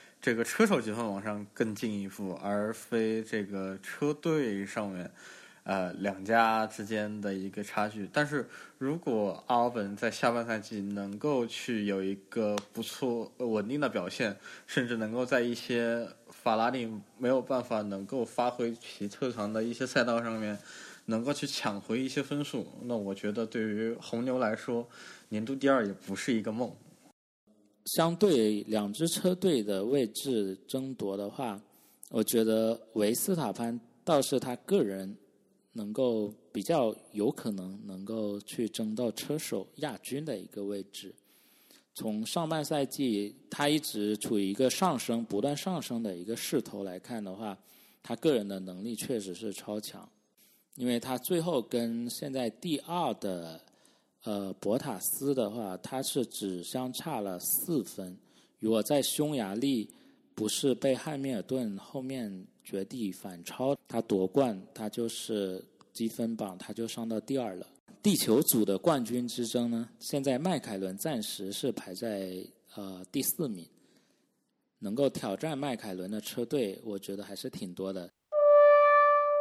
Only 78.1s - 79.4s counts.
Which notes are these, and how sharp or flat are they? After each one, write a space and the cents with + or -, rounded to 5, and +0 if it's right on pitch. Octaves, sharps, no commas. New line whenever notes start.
D5 -10